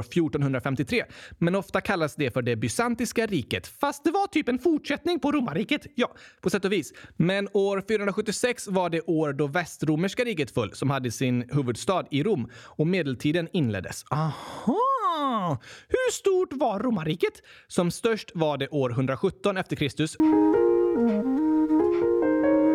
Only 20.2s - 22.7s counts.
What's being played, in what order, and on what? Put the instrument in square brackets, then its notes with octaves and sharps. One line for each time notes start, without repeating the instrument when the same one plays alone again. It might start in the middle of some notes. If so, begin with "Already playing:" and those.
Already playing: [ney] D#4
[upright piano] G#4
[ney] F4 G#4 [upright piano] A#4
[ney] A#3 [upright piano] A#4
[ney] G#3
C4
D#4
D#4
[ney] F4 [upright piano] G#4
[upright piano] A#4
[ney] D#4 [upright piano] C5
[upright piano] C#5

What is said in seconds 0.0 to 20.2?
1453. Men ofta kallas det för det bysantiska riket, fast det var typ en fortsättning på romarriket. Ja, på sätt och vis. Men år 476 var det år då västromerska riket föll, som hade sin huvudstad i Rom och medeltiden inleddes. Aha! Aha! Hur stort var romarriket? Som störst var det år 117 efter Kristus.